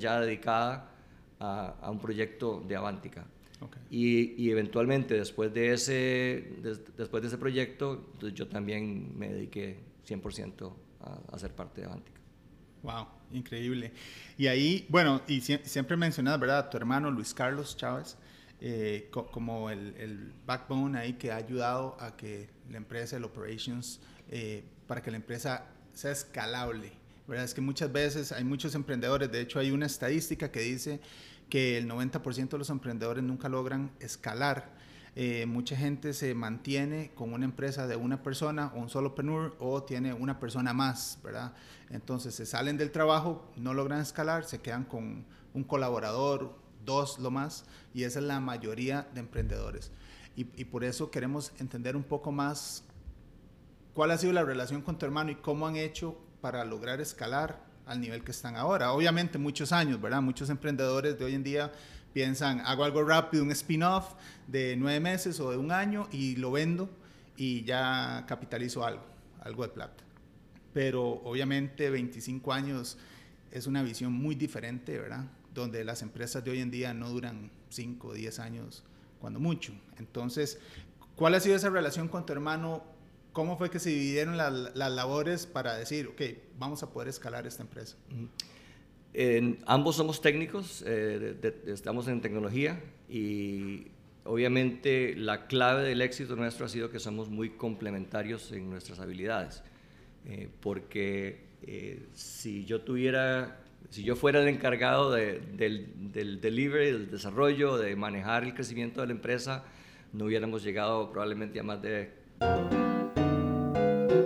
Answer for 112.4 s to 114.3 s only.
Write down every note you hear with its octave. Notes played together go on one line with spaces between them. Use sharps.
F2 B2 G4 A#4 F5
F3
F3 G3 A#3 B3 D4
F2 D3 B3 D#4 D#5 F#5
G#3 B4 F5
D3 E3 F4 F#4 C5